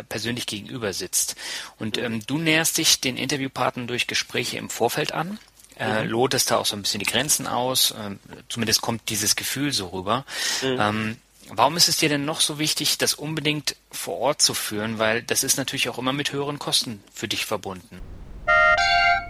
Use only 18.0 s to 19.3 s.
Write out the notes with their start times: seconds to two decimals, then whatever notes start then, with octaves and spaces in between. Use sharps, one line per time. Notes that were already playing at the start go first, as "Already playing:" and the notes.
18.48 D#5 F5
18.77 F5 G5 C#7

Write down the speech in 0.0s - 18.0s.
persönlich gegenüber sitzt. Und ähm, du näherst dich den Interviewpartnern durch Gespräche im Vorfeld an. Äh, mhm. lotest da auch so ein bisschen die Grenzen aus. Ähm, zumindest kommt dieses Gefühl so rüber. Mhm. Ähm, warum ist es dir denn noch so wichtig, das unbedingt vor Ort zu führen? Weil das ist natürlich auch immer mit höheren Kosten für dich verbunden.